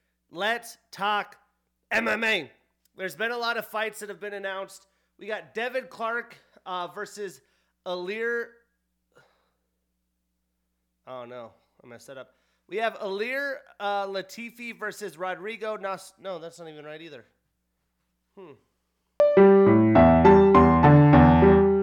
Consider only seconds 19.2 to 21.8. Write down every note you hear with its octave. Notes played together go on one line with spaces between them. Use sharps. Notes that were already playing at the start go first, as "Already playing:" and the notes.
Already playing: D5
G3
A2
E2 E5
G3 A5
E2 C6
D3 A5
E2
G3